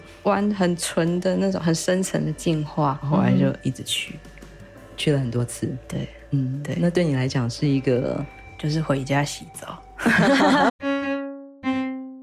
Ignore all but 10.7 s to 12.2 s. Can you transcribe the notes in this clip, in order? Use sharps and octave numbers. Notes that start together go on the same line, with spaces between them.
C#4
C4